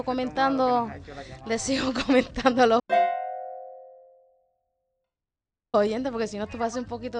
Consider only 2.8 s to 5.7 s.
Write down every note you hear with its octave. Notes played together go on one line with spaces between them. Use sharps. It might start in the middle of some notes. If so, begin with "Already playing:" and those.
C5 D#5 F5 F#5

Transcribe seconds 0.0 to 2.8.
comentando, le sigo comentando a los